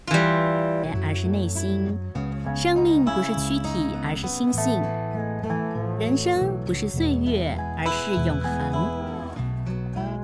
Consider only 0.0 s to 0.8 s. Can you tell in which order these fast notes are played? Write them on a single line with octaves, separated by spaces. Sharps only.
F4 E3 G3